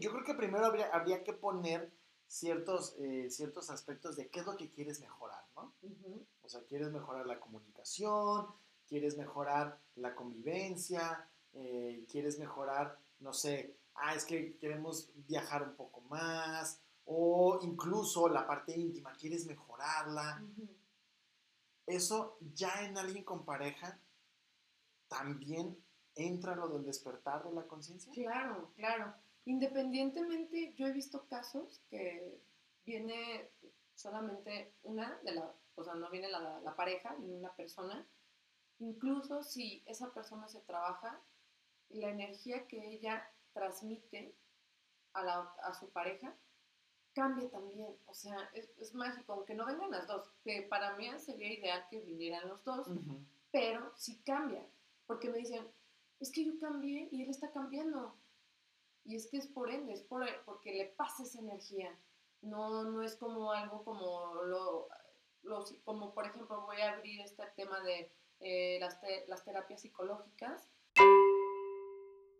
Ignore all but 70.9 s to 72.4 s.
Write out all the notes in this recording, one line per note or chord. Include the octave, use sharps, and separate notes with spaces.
G4 B5 C7 E7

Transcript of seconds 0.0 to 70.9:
Yo creo que primero habría, habría que poner ciertos, eh, ciertos aspectos de qué es lo que quieres mejorar, ¿no? Ujú, O sea, quieres mejorar la comunicación, quieres mejorar la convivencia, eh, quieres mejorar, no sé, ah, es que queremos viajar un poco más, o incluso la parte íntima, quieres mejorarla. ujú. Eso ya en alguien con pareja también entra lo del despertar de la conciencia. Claro, claro. Independientemente, yo he visto casos que viene solamente una de la, o sea, no viene la, la pareja, ni una persona. Incluso si esa persona se trabaja, la energía que ella transmite a, la, a su pareja cambia también. O sea, es, es mágico, aunque no vengan las dos, que para mí sería ideal que vinieran los dos, pero sí cambia, porque me dicen, es que yo cambié y él está cambiando. Y es que es por ende, es por, porque le pasa esa energía. No, no es como algo como lo, los, como por ejemplo voy a abrir este tema de eh, las, las, terapias psicológicas,